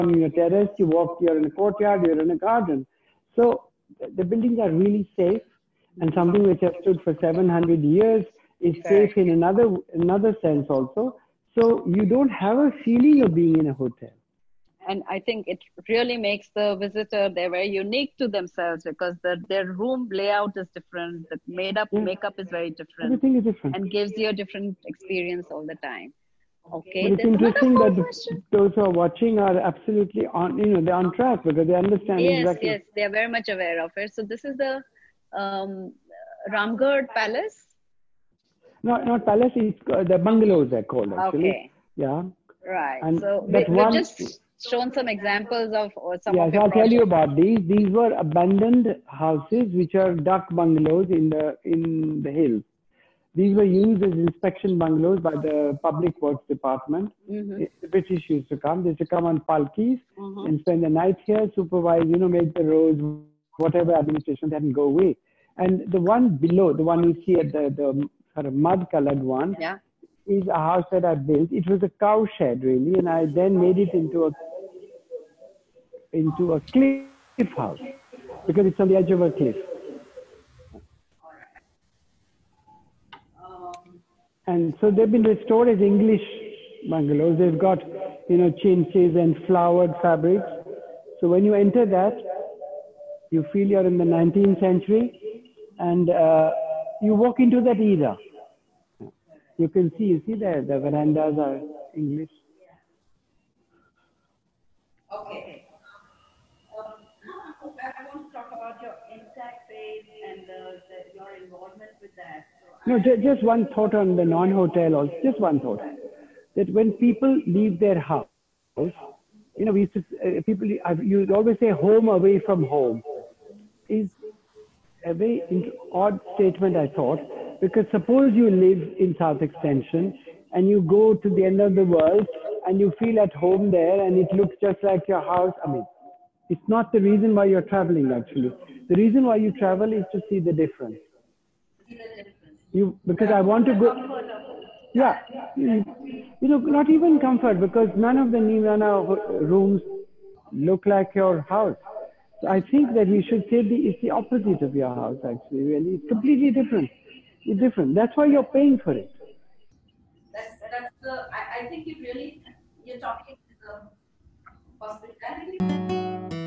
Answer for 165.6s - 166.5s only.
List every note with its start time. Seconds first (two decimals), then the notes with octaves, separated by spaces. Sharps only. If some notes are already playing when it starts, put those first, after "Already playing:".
Already playing: G#2 F#3
165.69 D4
165.89 F#4
166.31 E3